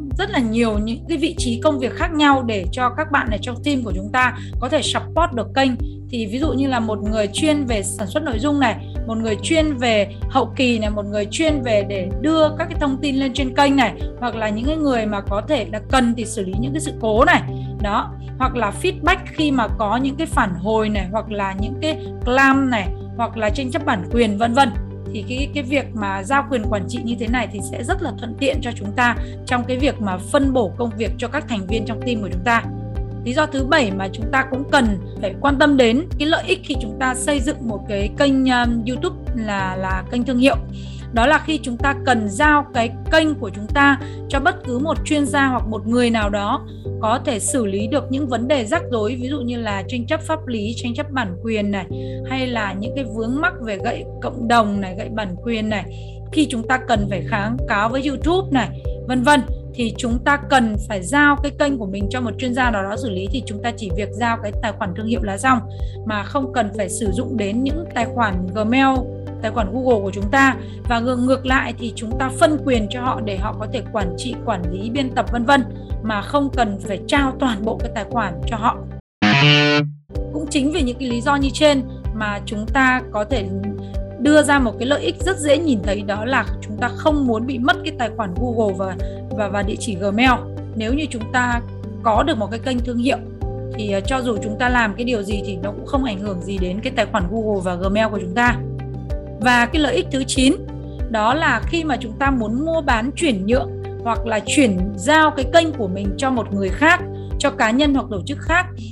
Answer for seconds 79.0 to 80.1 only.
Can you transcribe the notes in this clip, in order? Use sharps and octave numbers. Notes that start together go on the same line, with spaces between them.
G#2
C#3
D3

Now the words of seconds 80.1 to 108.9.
Cũng chính vì những cái lý do như trên mà chúng ta có thể đưa ra một cái lợi ích rất dễ nhìn thấy đó là chúng ta không muốn bị mất cái tài khoản Google và và và địa chỉ Gmail. Nếu như chúng ta có được một cái kênh thương hiệu thì à, cho dù chúng ta làm cái điều gì thì nó cũng không ảnh hưởng gì đến cái tài khoản Google và Gmail của chúng ta. Và cái lợi ích thứ 9 đó là khi mà chúng ta muốn mua bán chuyển nhượng hoặc là chuyển giao cái kênh của mình cho một người khác, cho cá nhân hoặc tổ chức khác,